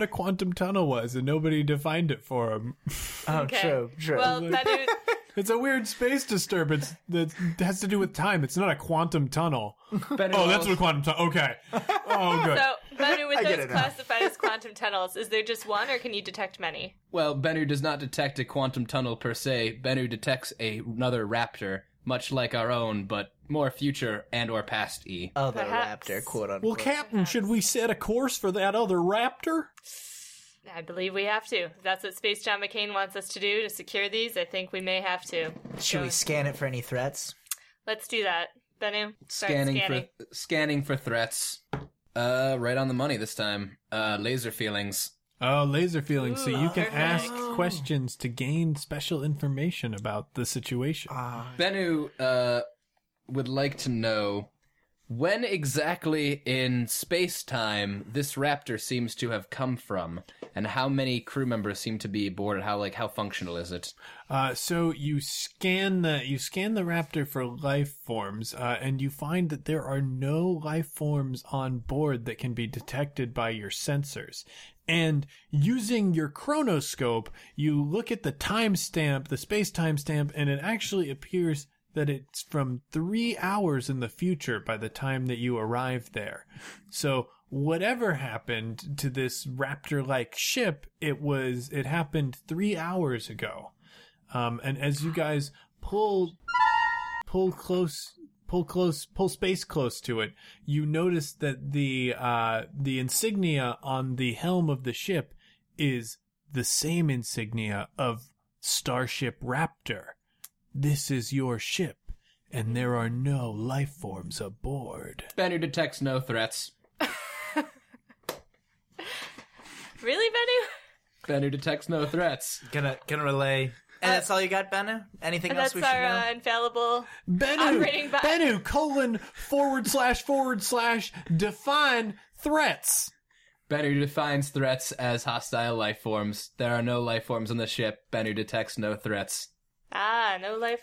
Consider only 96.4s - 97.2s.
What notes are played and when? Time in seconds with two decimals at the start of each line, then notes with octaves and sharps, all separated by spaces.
96.48 F6
96.54 B5
96.60 A5
96.65 A#5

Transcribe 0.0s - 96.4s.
a quantum tunnel was, and nobody defined it for him. Oh, Okay. true. True. Well, Bennu, It's a weird space disturbance that has to do with time. It's not a quantum tunnel. Bennu Oh, that's what a quantum tunnel. Okay. Oh, good. so Bennu, with those classified as quantum tunnels, is there just one, or can you detect many? Well, Bennu does not detect a quantum tunnel per se. Bennu detects a, another raptor, much like our own, but more future and or past E. Other perhaps. raptor, quote unquote. well, Captain, should we set a course for that other raptor? I believe we have to. If that's what Space John McCain wants us to do to secure these, I think we may have to. Should we scan it for any threats? Let's do that. Bennu, start Scanning, scanning. for scanning for threats. Uh, right on the money this time. Uh, laser feelings. Oh, laser feeling. So you can perfect. ask questions to gain special information about the situation. Bennu uh, would like to know when exactly in space time this raptor seems to have come from, and how many crew members seem to be aboard, and how like how functional is it? Uh, so you scan the you scan the raptor for life forms, uh, and you find that there are no life forms on board that can be detected by your sensors. And using your chronoscope, you look at the timestamp, the space timestamp, and it actually appears that it's from three hours in the future by the time that you arrive there. So whatever happened to this raptor-like ship, it was, it happened three hours ago. Um, and as you guys pull,